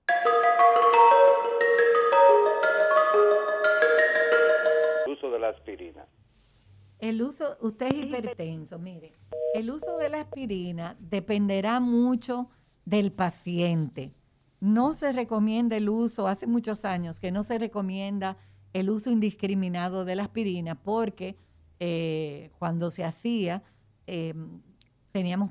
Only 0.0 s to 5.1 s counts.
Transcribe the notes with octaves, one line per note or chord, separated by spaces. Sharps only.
F5 G#6
A#4 D#6
F5
F5 C#6
A#4
C#6
A#4 A#5
C#5
A#4
A#4
A#4 A#6
A#4 G#6
A#4 D#6
C#5 A#5
G#4
D#5
D#5 F6
D#5
C#6
D#5 D#6
G#4
D#5
D#5
D#5 F6
A#4 G#6
D#5 A#6
D#5 G#6
A#4 F6
D#5
D#5
D#5